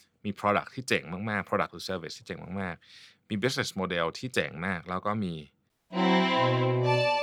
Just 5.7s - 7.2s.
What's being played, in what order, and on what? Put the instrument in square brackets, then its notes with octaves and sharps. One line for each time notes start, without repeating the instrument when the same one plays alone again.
[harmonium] F#3 [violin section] C4 E4
[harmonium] B2
[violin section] D5 A5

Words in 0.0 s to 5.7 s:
มี product ที่เจ๋งมาก ๆ product หรือ service ที่เจ๋งมาก ๆ มี business model ที่เจ๋งมาก แล้วก็มี